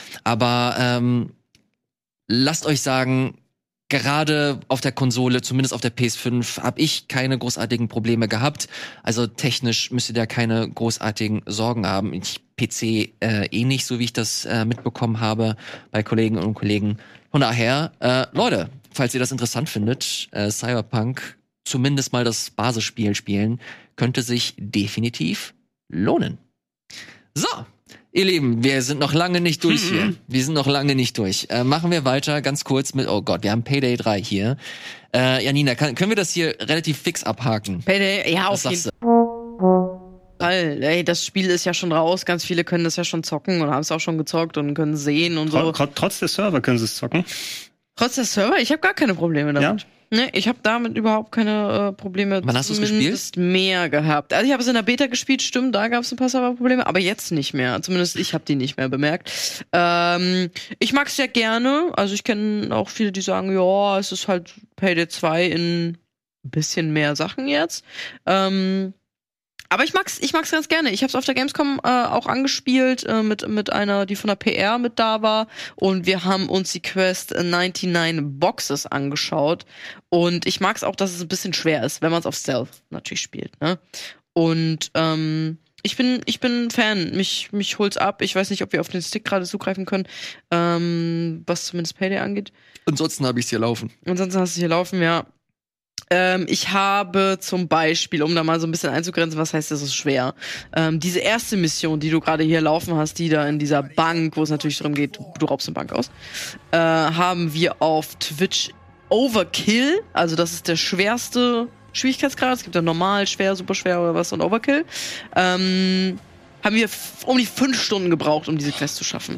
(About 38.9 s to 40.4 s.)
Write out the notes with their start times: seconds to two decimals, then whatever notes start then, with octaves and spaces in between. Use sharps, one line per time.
39.05 A#3
39.62 F#3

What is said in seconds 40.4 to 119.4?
Fall. Ey, das Spiel ist ja schon raus. Ganz viele können das ja schon zocken und haben es auch schon gezockt und können sehen und so. tro- Trotz der Server können sie es zocken. Trotz der Server, ich habe gar keine Probleme damit. Ne, ich habe damit überhaupt keine äh, Probleme. Wann hast du's Zumindest mehr gehabt. Also ich habe es in der Beta gespielt, stimmt, da gab es ein paar Serverprobleme, aber jetzt nicht mehr. Zumindest ich habe die nicht mehr bemerkt. Ähm, ich mag es sehr gerne. Also ich kenne auch viele, die sagen, ja, es ist halt Payday 2 in ein bisschen mehr Sachen jetzt. Ähm, aber ich mag's, ich mag's ganz gerne. Ich habe es auf der Gamescom äh, auch angespielt äh, mit mit einer, die von der PR mit da war, und wir haben uns die Quest 99 Boxes angeschaut. Und ich mag's auch, dass es ein bisschen schwer ist, wenn man es auf Stealth natürlich spielt. Ne? Und ähm, ich bin, ich bin ein Fan. Mich, mich holt's ab. Ich weiß nicht, ob wir auf den Stick gerade zugreifen können, ähm, was zumindest Payday angeht. Ansonsten habe ich hier laufen. Ansonsten hast du hier laufen, ja. Ähm, ich habe zum Beispiel, um da mal so ein bisschen einzugrenzen, was heißt, das ist schwer. Ähm, diese erste Mission, die du gerade hier laufen hast, die da in dieser Bank, wo es natürlich darum geht, du raubst eine Bank aus, äh, haben wir auf Twitch Overkill, also das ist der schwerste Schwierigkeitsgrad. Es gibt ja normal, schwer, super schwer oder was und Overkill. Ähm, haben wir um die fünf Stunden gebraucht, um diese Quest zu schaffen.